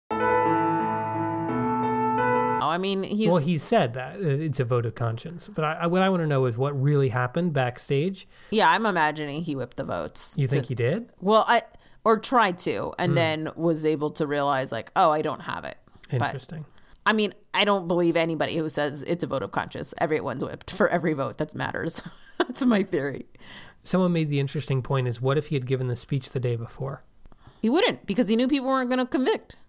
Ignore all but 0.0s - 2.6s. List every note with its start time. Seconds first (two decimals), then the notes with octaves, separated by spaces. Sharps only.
0.11 A2 A4
0.20 B4
0.30 A4
0.45 E3
0.80 A2
1.14 E3
1.49 B2 A4
1.83 A4
2.18 B2 B4
2.35 A4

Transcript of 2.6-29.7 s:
I mean, he's well, he said that uh, it's a vote of conscience, but I, I, what I want to know is what really happened backstage. Yeah, I'm imagining he whipped the votes. You think he did? Well, I or tried to, and Hmm. then was able to realize like, oh, I don't have it. But, Interesting. I mean, I don't believe anybody who says it's a vote of conscience. Everyone's whipped for every vote that matters. That's my theory. Someone made the interesting point: is what if he had given the speech the day before? He wouldn't because he knew people weren't going to convict.